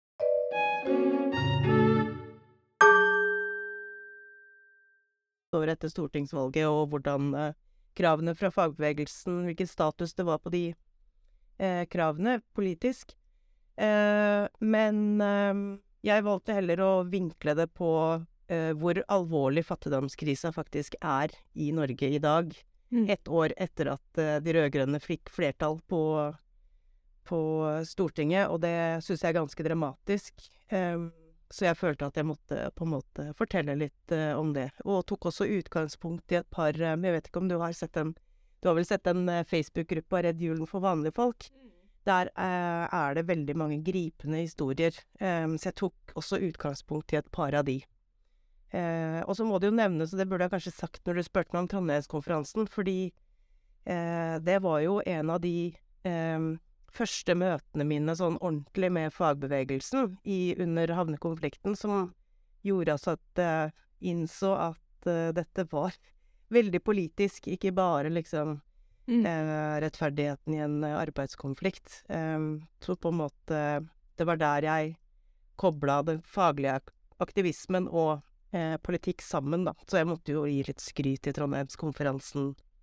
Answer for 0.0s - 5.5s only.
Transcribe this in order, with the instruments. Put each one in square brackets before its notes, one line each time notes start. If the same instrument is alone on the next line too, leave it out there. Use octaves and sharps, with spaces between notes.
[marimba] B4 D5 D#5
[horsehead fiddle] G#5
[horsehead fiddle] A#3 C#4 [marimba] C4 F#4 C5
[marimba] F2 A2 C#3 [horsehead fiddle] A#5
[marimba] A3 F#4 [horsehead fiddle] D4 A4
[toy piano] G#4 A5 D6 [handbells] G6